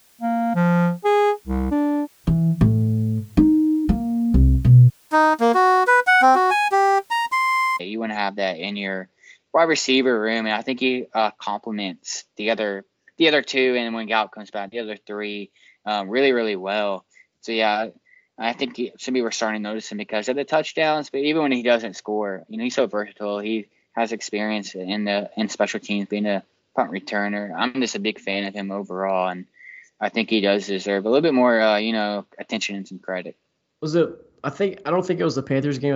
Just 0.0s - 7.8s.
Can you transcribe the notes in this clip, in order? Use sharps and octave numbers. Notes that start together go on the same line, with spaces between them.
A#3
F3
G#4
C2
D4
E3
A2
D#4
A#3
C2
B2
D#4
A#3
F#4
B4
F#5
C4
F#4
G#5
G4
A#5
C6